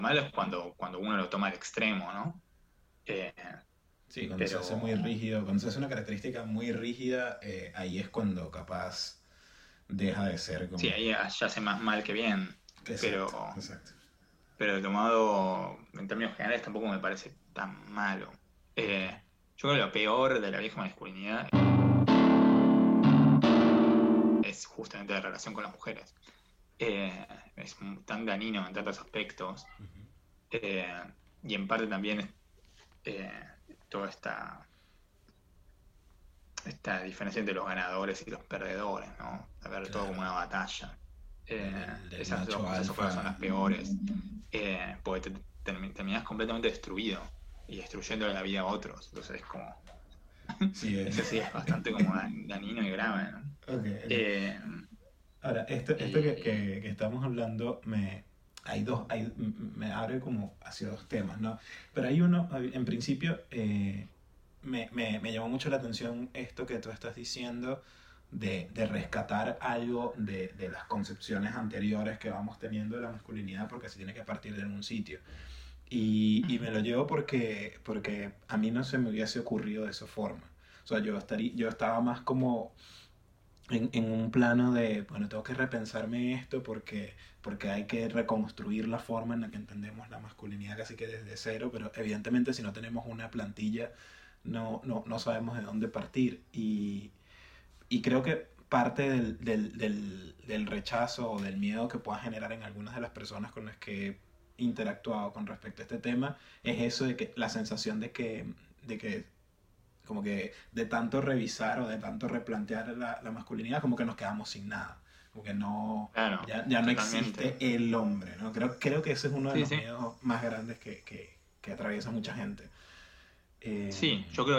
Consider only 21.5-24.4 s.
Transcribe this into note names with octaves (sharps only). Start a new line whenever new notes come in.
G2 B2 C#4 D4
F#3 A3 C4 D4 E4
D3 A3 C4 C#4
A3 A#3 D#4 E4 F#4 D5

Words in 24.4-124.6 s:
es justamente la relación con las mujeres. Eh, es tan danino en tantos aspectos. y en parte también toda esta esta diferencia entre los ganadores y los perdedores, ¿no? A ver todo como una batalla. Eh, esas dos cosas son las peores. Eh, porque te, terminas completamente destruido y destruyendo la vida a otros. Entonces es como. Sí, Eso sí es bastante como dañino y grave, ¿no? Eh, Ahora, esto, esto que, que, estamos hablando me, hay dos, hay, me abre como hacia dos temas, ¿no? Pero hay uno, en principio, eh, me, me, me, llamó mucho la atención esto que tú estás diciendo de, de rescatar algo de, de, las concepciones anteriores que vamos teniendo de la masculinidad porque se tiene que partir de un sitio. Y, y, me lo llevo porque, porque a mí no se me hubiese ocurrido de esa forma. O sea, yo, estaría, yo estaba más como en, en, un plano de, bueno, tengo que repensarme esto porque, porque hay que reconstruir la forma en la que entendemos la masculinidad casi que desde cero, pero evidentemente si no tenemos una plantilla no, no, no sabemos de dónde partir. Y, y creo que parte del, del, del, del, rechazo o del miedo que pueda generar en algunas de las personas con las que he interactuado con respecto a este tema es eso de que la sensación de que, de que como que de tanto revisar o de tanto replantear la, la masculinidad como que nos quedamos sin nada como que no ya, ya, no existe el hombre ¿no? creo, creo que ese es uno de los miedos más grandes que, que, que atraviesa mucha gente. Eh, sí, yo creo